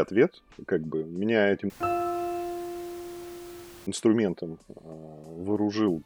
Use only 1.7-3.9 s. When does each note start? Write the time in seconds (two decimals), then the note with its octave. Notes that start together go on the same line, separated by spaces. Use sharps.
1.80 F4 E6